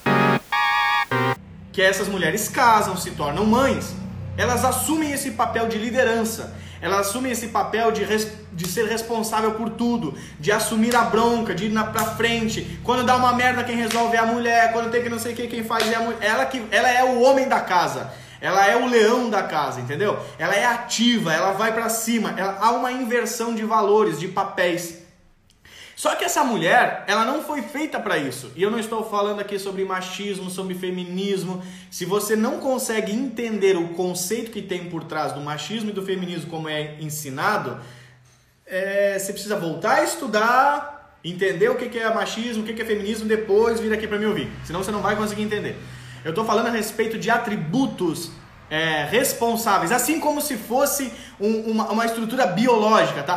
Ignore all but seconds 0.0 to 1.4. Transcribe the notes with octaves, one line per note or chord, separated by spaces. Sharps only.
C#3 F#3 G3 A#3 G#4 D#5
G#5 A#5 C#6 D6
B2 C4 G4 A#4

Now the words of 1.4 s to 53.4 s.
que essas mulheres casam, se tornam mães, elas assumem esse papel de liderança. Elas assumem esse papel de, res, de ser responsável por tudo, de assumir a bronca, de ir na, pra frente. Quando dá uma merda, quem resolve é a mulher. Quando tem que não sei o que, quem faz é a mulher. Ela, que, ela é o homem da casa. Ela é o leão da casa, entendeu? Ela é ativa, ela vai para cima. Ela, há uma inversão de valores, de papéis. Só que essa mulher, ela não foi feita para isso. E eu não estou falando aqui sobre machismo, sobre feminismo. Se você não consegue entender o conceito que tem por trás do machismo e do feminismo como é ensinado, é, você precisa voltar a estudar, entender o que é machismo, o que é feminismo, depois vir aqui para me ouvir. Senão você não vai conseguir entender. Eu estou falando a respeito de atributos é, responsáveis, assim como se fosse um, uma, uma, estrutura biológica, tá?